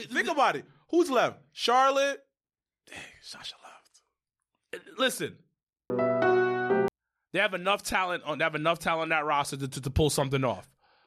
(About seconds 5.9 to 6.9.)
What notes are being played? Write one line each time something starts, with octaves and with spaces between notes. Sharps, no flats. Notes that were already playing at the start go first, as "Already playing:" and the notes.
Already playing: B2 G3 B3
E5
F#4
C3 F#3 A3 G4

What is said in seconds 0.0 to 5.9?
Think about it. Who's left? Charlotte. Dang, Sasha left. Listen,